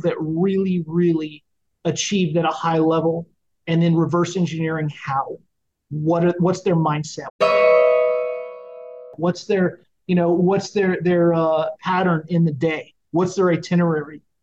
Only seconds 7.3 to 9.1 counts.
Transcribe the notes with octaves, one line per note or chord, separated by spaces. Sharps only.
B4 C#5 D#5 E5 C#6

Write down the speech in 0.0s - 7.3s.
that really, really achieved at a high level, and then reverse engineering how. What are, what's their mindset?